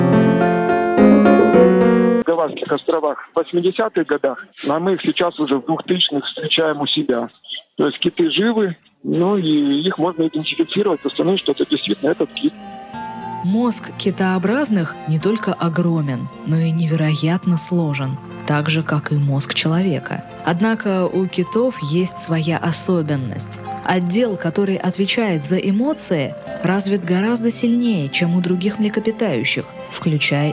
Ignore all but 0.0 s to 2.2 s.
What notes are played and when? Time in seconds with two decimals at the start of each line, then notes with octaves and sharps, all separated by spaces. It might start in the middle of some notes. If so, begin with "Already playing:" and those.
Already playing: C3 F3 C#4 C#5
0.13 A3
0.41 F4
0.69 F4
0.97 G#3 C4 C5
1.11 C#4 C#5
1.25 C#4 F4 C#5
1.39 A3 A4
1.53 F#3 B3 B4
1.81 A#3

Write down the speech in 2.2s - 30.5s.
Гавайских Каймановых островах в 80-х годах, а мы их сейчас уже в 2000-х встречаем у себя. То есть киты живы, ну и их можно идентифицировать, установить, что это действительно этот кит. Мозг китообразных не только огромен, но и невероятно сложен, так же, как и мозг человека. Однако у китов есть своя особенность. Отдел, который отвечает за эмоции, развит гораздо сильнее, чем у других млекопитающих, включая